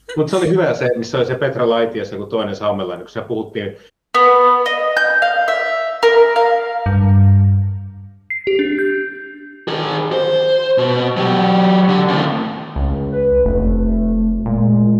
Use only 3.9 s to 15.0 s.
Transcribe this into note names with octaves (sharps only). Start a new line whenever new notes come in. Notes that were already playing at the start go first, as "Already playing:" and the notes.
B3
D#5
G6
F5
E5
A#4
F5
G2
C7
G4
D4
G6
D#3 G#4
C5
B2
F#3 G4
D3
D#2 A2
C#2
B4
F1 A3
A#2 G#3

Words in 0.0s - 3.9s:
Mutta se oli hyvä se, missä oli se Petra Laitias kun toinen saamelainen, kun puhuttiin,